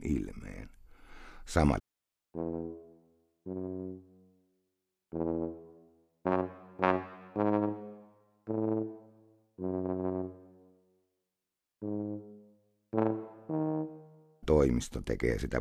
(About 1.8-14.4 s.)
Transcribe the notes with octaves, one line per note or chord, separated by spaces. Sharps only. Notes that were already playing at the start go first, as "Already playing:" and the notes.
E2
F#2
E2
F#2
F#2
G#2
A2
F#2
G#2
A2
D#3